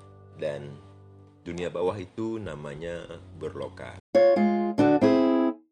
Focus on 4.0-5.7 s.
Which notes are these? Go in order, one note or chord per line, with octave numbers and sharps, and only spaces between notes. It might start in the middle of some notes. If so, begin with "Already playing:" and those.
F4 C#5
G#3 F4
D3 D4 F#4
C4 E4 G#4